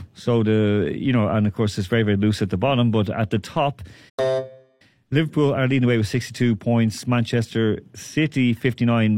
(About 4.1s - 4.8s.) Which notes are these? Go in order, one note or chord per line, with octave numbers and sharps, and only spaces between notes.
C3